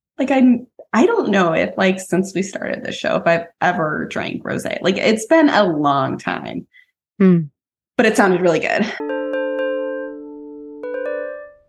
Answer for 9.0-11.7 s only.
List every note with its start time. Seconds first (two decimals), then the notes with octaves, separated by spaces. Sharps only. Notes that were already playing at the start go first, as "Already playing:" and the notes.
Already playing: D4 A4
9.09 C5
9.33 C5
9.59 C5
10.83 B4
10.94 C5
11.06 D5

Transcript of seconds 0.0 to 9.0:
like I I don't know if like since we started the show if I've ever drank rosé. Like it's been a long time. Mm. But it sounded really good.